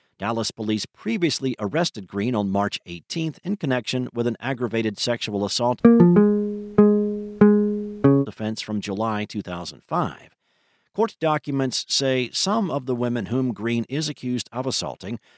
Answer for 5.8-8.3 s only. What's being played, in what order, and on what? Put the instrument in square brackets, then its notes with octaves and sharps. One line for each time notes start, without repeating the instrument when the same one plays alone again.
[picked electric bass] A#3
F3
G#3
G#3
G#3
C#3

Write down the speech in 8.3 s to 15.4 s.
offense from July 2005. Court documents say some of the women whom Green is accused of assaulting